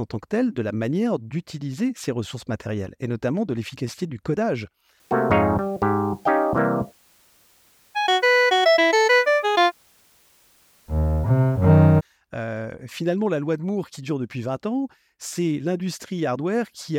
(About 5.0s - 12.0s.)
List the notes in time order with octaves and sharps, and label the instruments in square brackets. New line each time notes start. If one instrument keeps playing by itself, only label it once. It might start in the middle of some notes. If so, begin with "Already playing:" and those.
[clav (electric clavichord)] C3 A3 A#3 F#4
F2 G#2 D#4 G#4 C#5 F5
G3
G#2 G4
C#4 D#4 G4 D#5 F5 G5
C3 E3 G3 A#3
[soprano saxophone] G#5
F#4
B4
F#4
E5
E4
A4
B4
D5
G#4
F4
[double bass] D#2
C3
F#2 D#3